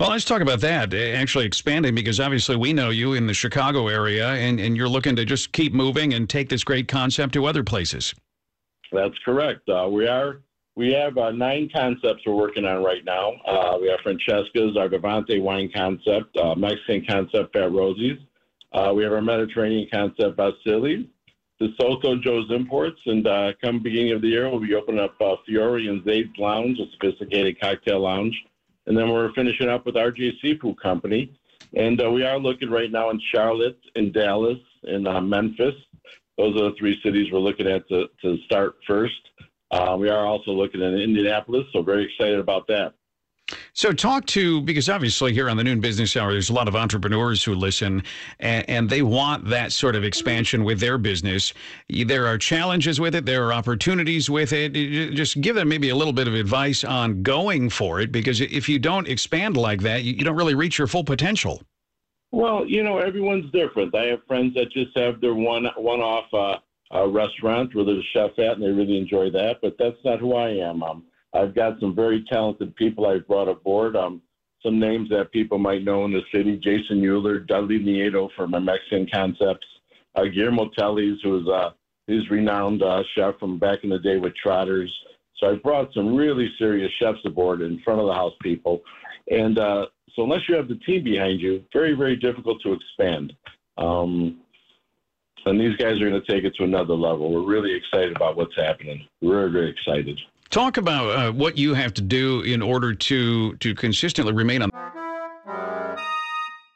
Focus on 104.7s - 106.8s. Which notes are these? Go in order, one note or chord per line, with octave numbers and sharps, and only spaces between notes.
F3 B3
E4
F#2 G3 G#3
A#5 D#6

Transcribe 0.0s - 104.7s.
Well, let's talk about that. eh, Actually, expanding because obviously we know you in the Chicago area, and, and you're looking to just keep moving and take this great concept to other places. That's correct. Uh, we are. We have uh, nine concepts we're working on right now. Uh, we have Francesca's, our Vivante wine concept, uh, Mexican concept, Fat Rosie's. Uh, we have our Mediterranean concept, Basilis. DeSoto Joe's Imports, and uh, come beginning of the year, we'll be opening up uh, Fiore and Zade's Lounge, a sophisticated cocktail lounge. And then we're finishing up with RJ Seafood Company. And we are looking right now in Charlotte, in Dallas, in Memphis. Those are the three cities we're looking at to, to start first. Uh, we are also looking at Indianapolis, so very excited about that. So, talk to because obviously here on the Noon Business Hour, there's a lot of entrepreneurs who listen, and, and, they want that sort of expansion with their business. There are challenges with it, there are opportunities with it. Just give them maybe a little bit of advice on going for it, because if you don't expand like that, you, you don't really reach your full potential. Well, you know, everyone's different. I have friends that just have their one one off uh, uh, restaurant where there's a chef at, and they really enjoy that. But that's not who I am. Um, I've got some very talented people I've brought aboard. Um, some names that people might know in the city: Jason Euler, Dudley Nieto for my Mexican concepts, uh, Guillermo Tellez, who is uh, he's renowned uh, chef from back in the day with Trotters. So I brought some really serious chefs aboard in front of the house people, and uh, so unless you have the team behind you, very very difficult to expand. Um, and these guys are going to take it to another level. We're really excited about what's happening. We're very very excited. Talk about uh, what you have to do in order to to consistently remain on